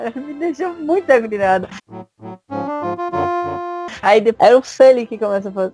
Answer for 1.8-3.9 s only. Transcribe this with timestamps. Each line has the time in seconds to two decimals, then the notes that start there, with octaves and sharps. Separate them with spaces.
1.89 A2 F#3
2.20 A2 F#3
2.51 G#2 F3 C#4
2.66 D4
2.82 G#2 F3 F4
2.98 F4
3.12 F#2 D3 F#3 F4
3.44 F#2 D3 F#3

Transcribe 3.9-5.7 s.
Aí depois, era o Sully que começa a fazer.